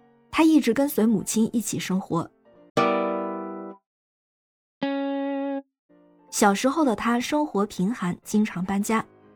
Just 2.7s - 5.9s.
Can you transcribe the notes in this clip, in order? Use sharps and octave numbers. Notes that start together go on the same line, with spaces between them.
G3 B3 E4 A#4 D5
C#4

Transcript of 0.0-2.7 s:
他一直跟随母亲一起生活。